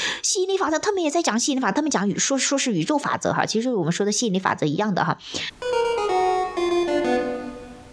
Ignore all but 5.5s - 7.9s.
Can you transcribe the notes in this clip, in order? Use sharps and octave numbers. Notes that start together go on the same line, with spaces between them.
B4
A#4
A#4
G#4
F#4
F4
F4
D4
B3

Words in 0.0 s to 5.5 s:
吸引力法则，他们也在讲吸引力法则，他们讲宇说说是宇宙法则哈，其实我们说的吸引力法则一样的哈。